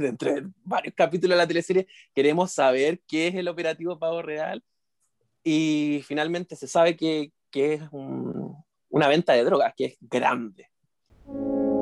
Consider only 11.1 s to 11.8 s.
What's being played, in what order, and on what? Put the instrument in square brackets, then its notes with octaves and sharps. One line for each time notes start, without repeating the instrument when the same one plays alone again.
[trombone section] A2 G#3 C4 C#4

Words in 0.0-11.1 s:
dentro de varios capítulos de la teleserie queremos saber qué es el operativo Pavo Real, y finalmente se sabe que, que es un, una venta de drogas, que es grande,